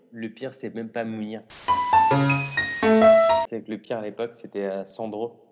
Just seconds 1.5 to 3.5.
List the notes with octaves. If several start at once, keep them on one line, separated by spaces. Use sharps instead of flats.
B5
A5
C#3
D#7
A#6
A3
E5
A#5